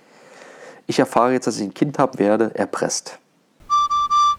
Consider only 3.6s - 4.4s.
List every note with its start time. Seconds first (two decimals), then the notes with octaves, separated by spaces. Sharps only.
3.70 D6
3.90 D6
4.10 D6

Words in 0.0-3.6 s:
Ich erfahre jetzt, dass ich ein Kind habe, werde erpresst.